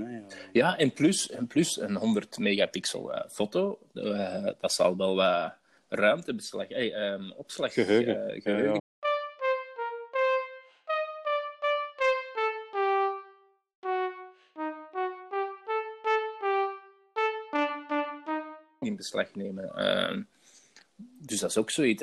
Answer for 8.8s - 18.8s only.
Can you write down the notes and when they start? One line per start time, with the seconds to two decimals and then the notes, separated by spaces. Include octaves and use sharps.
9.04 D5
9.42 C5
9.78 A#4
10.14 C5
10.89 D#5
11.25 D5
11.63 D5
12.00 C5
12.37 A4
12.74 G4
13.84 F#4
14.58 D#4
14.95 F#4
15.32 G4
15.68 A4
16.05 A4
16.42 G4
17.17 A4
17.53 D4
17.90 D4
18.27 D#4